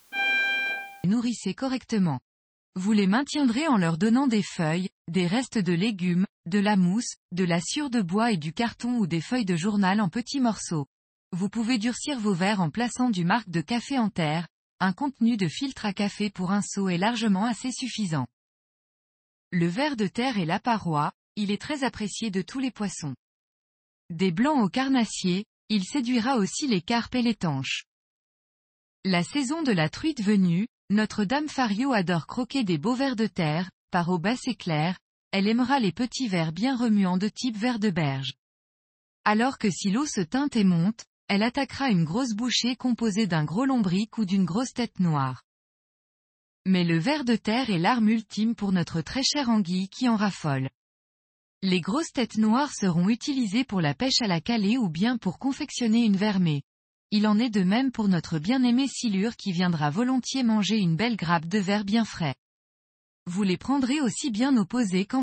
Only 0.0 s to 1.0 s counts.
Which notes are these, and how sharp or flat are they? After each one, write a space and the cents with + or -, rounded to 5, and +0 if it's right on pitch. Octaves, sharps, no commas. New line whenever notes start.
G5 +20